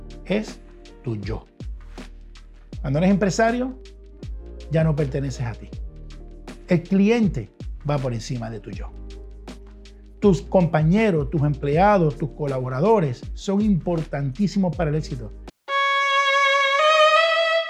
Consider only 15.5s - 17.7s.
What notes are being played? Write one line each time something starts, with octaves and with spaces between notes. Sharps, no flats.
C#5
D#5
E5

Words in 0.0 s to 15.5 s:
es tu yo. Cuando eres empresario, ya no perteneces a ti. El cliente va por encima de tu yo. Tus compañeros, tus empleados, tus colaboradores son importantísimos para el éxito